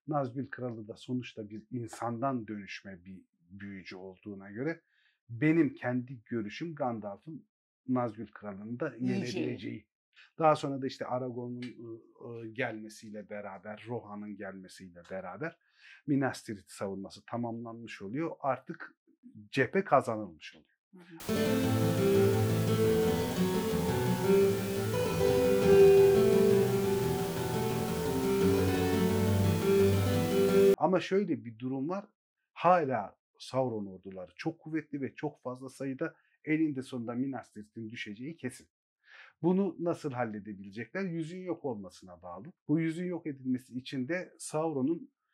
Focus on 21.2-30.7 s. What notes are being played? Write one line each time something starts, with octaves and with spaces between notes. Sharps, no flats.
A3
D4
A2 C4
A2
E3
G3
A2
A2
E3
A3
E2
E2 B3
B2
C4
F#3
A3
E2
B2
F#3
G3
A2
G3
A2
E2 B4
E2 A4
G4 B4
C3
G3
E2 G4 B4
E2
B2
A3
G3
B2
G3
B2
E2
E2
B2
A3
E2
E2
C3
G3
F#2 A4
F#2 B4
F#4 A4
F#3
A3
G2
G2
E3
G3
G2 B3
G2 C4
B3
E3
G3
G3